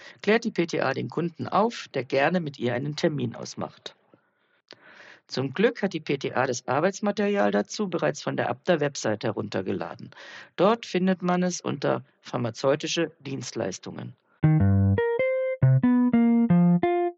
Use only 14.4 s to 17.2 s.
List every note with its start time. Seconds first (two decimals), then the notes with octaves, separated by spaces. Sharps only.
14.44 D#3
14.60 G2
14.98 A#4
15.19 C5
15.63 C3
15.83 B3
16.13 A#3
16.50 F3
16.83 F4